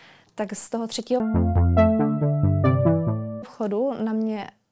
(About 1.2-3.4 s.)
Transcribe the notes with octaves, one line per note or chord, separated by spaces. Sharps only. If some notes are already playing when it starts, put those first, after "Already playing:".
Already playing: A3 F5
F2
F2
A3 E5
D3
D3
G2
C3 D5
E3
A2